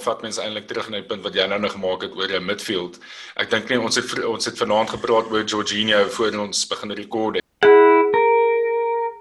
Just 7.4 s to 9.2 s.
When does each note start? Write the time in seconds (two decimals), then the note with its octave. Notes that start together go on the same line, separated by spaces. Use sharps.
7.63 E4 G#4 F#5
8.14 A#4